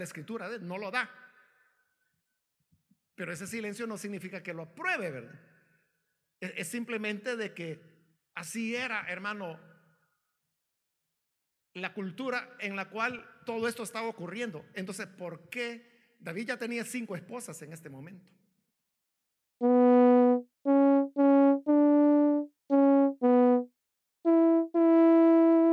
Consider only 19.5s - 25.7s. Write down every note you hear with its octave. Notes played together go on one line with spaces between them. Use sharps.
B3
C#4
C#4
D4
C#4
B3
E4
E4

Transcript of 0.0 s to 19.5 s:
la escritura no lo da. Pero ese silencio no significa que lo apruebe, ¿verdad? Es, es simplemente de que así era, hermano, la cultura en la cual todo esto estaba ocurriendo. Entonces, ¿por qué David ya tenía cinco esposas en este momento.